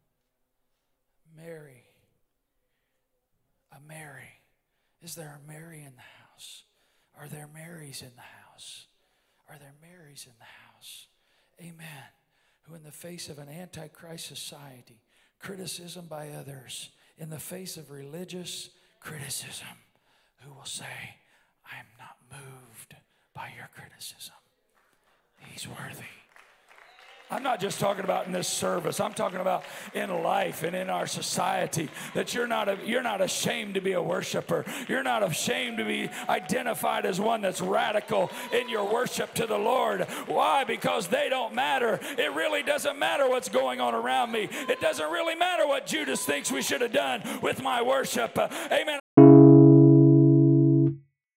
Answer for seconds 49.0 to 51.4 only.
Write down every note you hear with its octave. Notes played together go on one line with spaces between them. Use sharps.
C#3 E4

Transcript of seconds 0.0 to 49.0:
Mary, a Mary. Is there a Mary in the house? Are there Marys in the house? Are there Marys in the house? Amen. Who, in the face of an antichrist society, criticism by others, in the face of religious criticism, who will say, I am not moved by your criticism. He's worthy. I'm not just talking about in this service. I'm talking about in life and in our society that you're not a, you're not ashamed to be a worshiper. You're not ashamed to be identified as one that's radical in your worship to the Lord. Why? Because they don't matter. It really doesn't matter what's going on around me. It doesn't really matter what Judas thinks we should have done with my worship. Amen.